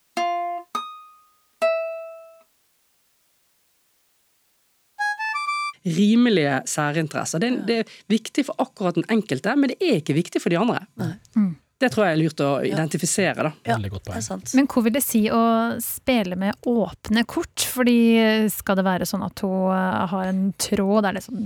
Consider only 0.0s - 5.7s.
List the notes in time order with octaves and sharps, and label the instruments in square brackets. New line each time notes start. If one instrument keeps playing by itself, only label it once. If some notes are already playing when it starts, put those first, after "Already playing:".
[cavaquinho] F4
D#6
E5
[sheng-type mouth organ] G#5
A5
D6
D6